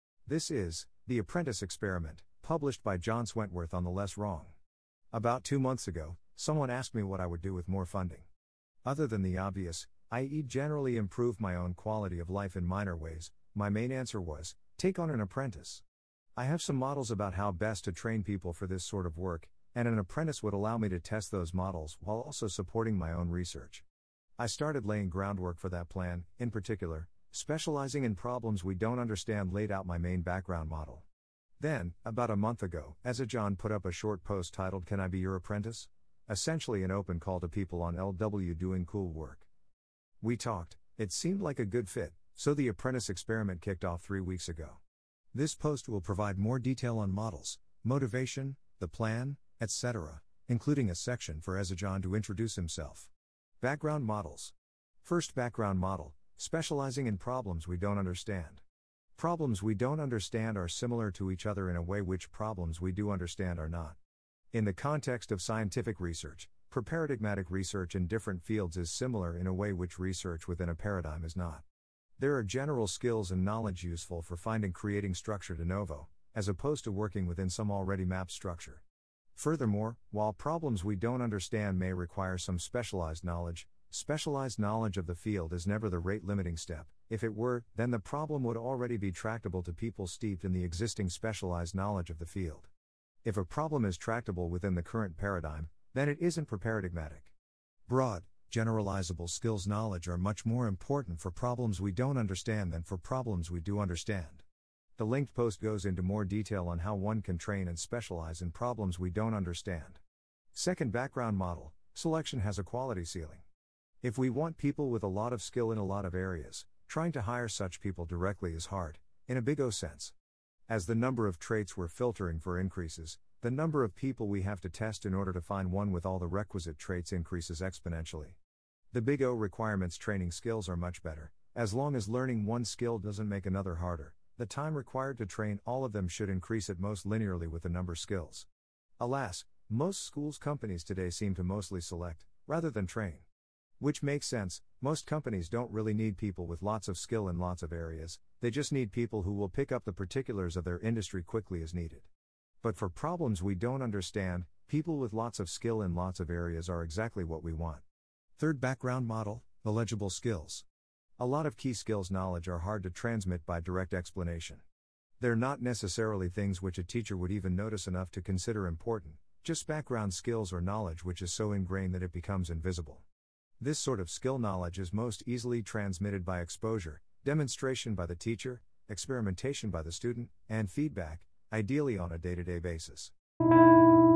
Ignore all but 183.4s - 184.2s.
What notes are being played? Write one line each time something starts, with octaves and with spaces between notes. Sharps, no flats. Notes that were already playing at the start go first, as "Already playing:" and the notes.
Already playing: B2 D#4 E4
E4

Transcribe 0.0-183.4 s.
This is The Apprentice Experiment, published by John Swentworth on the Less Wrong. About two months ago, someone asked me what I would do with more funding. Other than the obvious, i.e., generally improve my own quality of life in minor ways, my main answer was take on an apprentice. I have some models about how best to train people for this sort of work, and an apprentice would allow me to test those models while also supporting my own research. I started laying groundwork for that plan, in particular, specializing in problems we don't understand laid out my main background model. Then, about a month ago, Aysajan put up a short post titled Can I Be Your Apprentice? Essentially an open call to people on LW doing cool work. We talked, it seemed like a good fit, so the apprentice experiment kicked off three weeks ago. This post will provide more detail on models, motivation, the plan, etc., including a section for Aysajan to introduce himself. Background models. First background model, specializing in problems we don't understand. Problems we don't understand are similar to each other in a way which problems we do understand are not. In the context of scientific research, preparadigmatic research in different fields is similar in a way which research within a paradigm is not. There are general skills and knowledge useful for finding creating structure de novo, as opposed to working within some already mapped structure. Furthermore, while problems we don't understand may require some specialized knowledge, specialized knowledge of the field is never the rate limiting step. If it were, then the problem would already be tractable to people steeped in the existing specialized knowledge of the field. If a problem is tractable within the current paradigm, then it isn't paradigmatic. Broad, generalizable skills knowledge are much more important for problems we don't understand than for problems we do understand. The linked post goes into more detail on how one can train and specialize in problems we don't understand. Second background model selection has a quality ceiling. If we want people with a lot of skill in a lot of areas, trying to hire such people directly is hard, in a big O sense. As the number of traits we're filtering for increases, the number of people we have to test in order to find one with all the requisite traits increases exponentially. The big O requirements training skills are much better, as long as learning one skill doesn't make another harder, the time required to train all of them should increase at most linearly with the number of skills. Alas, most schools companies today seem to mostly select, rather than train. Which makes sense, most companies don't really need people with lots of skill in lots of areas, they just need people who will pick up the particulars of their industry quickly as needed. But for problems we don't understand, people with lots of skill in lots of areas are exactly what we want. Third background model, illegible skills. A lot of key skills knowledge are hard to transmit by direct explanation. They're not necessarily things which a teacher would even notice enough to consider important, just background skills or knowledge which is so ingrained that it becomes invisible. This sort of skill knowledge is most easily transmitted by exposure, demonstration by the teacher, experimentation by the student, and feedback, ideally on a day to day basis.